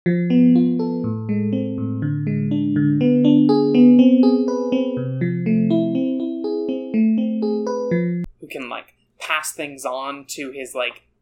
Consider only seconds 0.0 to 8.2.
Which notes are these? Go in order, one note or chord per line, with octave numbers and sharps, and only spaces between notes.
F3
B3
F4
A4
A2
G#3
C4
A2
D3
G#3
D4
D3
B3
D4
G#4
B3
C4
G#4
B4
C4
C3
F3
A3
E4
C4
E4
G#4
C4
A3
C4
G#4
B4
F3